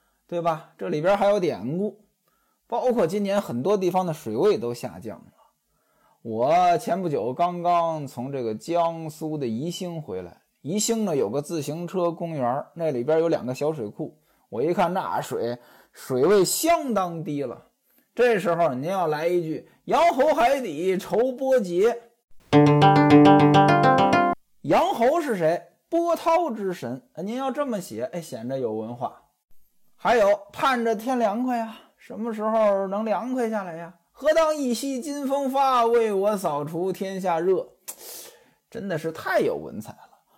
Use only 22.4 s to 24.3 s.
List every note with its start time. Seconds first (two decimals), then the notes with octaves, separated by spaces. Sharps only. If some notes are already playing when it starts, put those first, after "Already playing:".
22.53 D3
22.66 D3
22.82 G3
22.96 D4
23.10 D3
23.25 G3
23.39 D3
23.54 G3
23.68 F4
23.83 C4
23.98 G3
24.13 F4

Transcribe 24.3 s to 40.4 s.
杨侯是谁？波涛之神。您要这么写，哎，显得有文化。还有盼着天凉快呀，什么时候能凉快下来呀？何当一夕金风发，为我扫除天下热。真的是太有文采了，